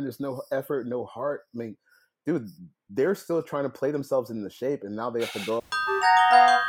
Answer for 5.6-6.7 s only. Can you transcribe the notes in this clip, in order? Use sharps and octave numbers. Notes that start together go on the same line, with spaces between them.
B5 D#6 G6
G4 A5
F#5 A#5 G#6 A#6 F7
D#6 G7
B3 F5 B5 G#6
C#6 D#6 G6